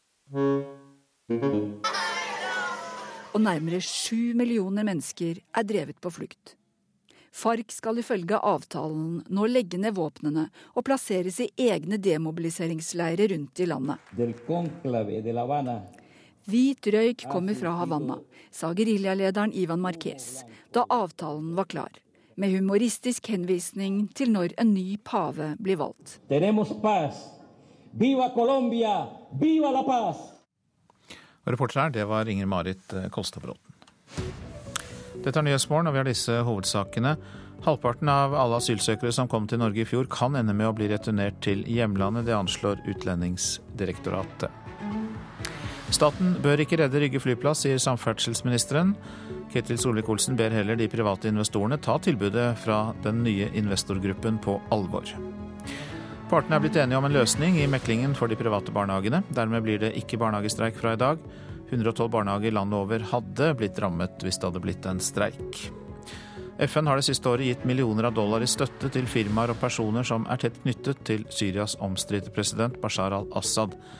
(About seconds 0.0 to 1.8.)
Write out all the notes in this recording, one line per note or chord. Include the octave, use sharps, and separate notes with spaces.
C#3
A#2
C#3
G#2